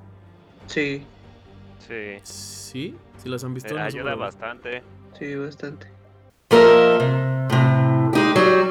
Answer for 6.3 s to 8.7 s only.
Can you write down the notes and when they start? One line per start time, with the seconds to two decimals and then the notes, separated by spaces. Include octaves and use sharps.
6.51 F3 A#3 A#4 D#5 E5
7.00 C3
7.50 A2 C3
8.13 G#3 D#4 G4
8.36 F#3 G3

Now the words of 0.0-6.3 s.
Sí, Sí. ¿Sí? ¿Sí las han visto? Eh, No ayuda bastante. sí, bastante.